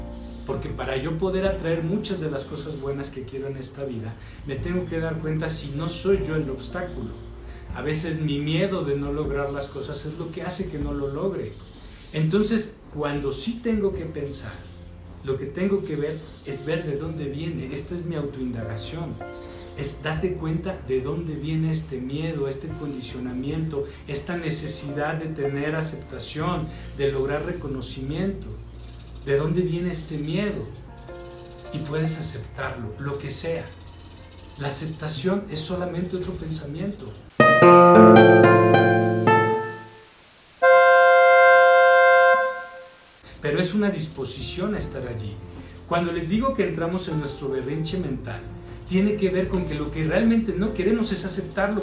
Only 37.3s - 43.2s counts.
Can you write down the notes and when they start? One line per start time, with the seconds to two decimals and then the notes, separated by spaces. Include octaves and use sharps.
37.40 D#5
37.62 F3
37.95 A2
38.16 G5
38.43 F4
38.74 G5
39.27 A4
40.63 C5 F5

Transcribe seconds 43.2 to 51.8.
pero es una disposición a estar allí. Cuando les digo que entramos en nuestro berrinche mental, tiene que ver con que lo que realmente no queremos es aceptarlo.